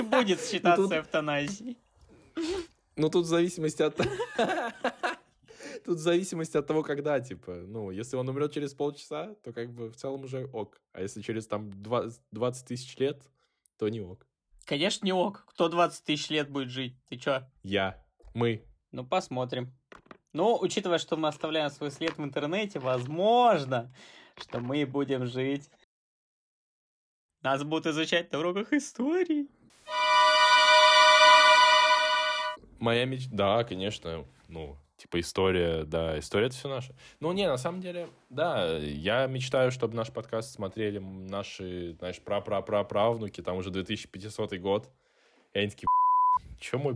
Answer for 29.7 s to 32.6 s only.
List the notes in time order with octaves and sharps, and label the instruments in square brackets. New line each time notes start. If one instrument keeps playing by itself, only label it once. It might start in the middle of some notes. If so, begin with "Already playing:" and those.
[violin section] D#5 B5 D6 F#6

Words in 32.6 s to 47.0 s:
Моя мечта... Да, конечно. Ну, типа история, да, история это все наше. Ну, не, на самом деле, да, я мечтаю, чтобы наш подкаст смотрели наши, знаешь, пра-пра-пра-правнуки, там уже 2500 год. И они такие, что мой